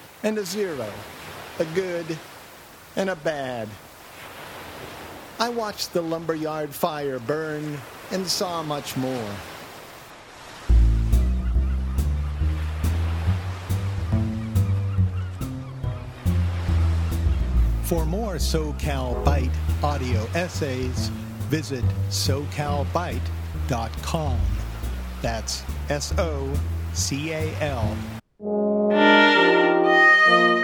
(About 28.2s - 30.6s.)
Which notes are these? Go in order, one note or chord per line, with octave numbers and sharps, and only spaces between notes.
F#2 G#3
D4 A#4
F3 D#4 G4
D#5
F3 A#3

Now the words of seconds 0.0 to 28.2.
and a zero, a good and a bad. I watched the lumberyard fire burn and saw much more. For more SoCal Bite audio essays, visit socalbyte.com. That's S O C A L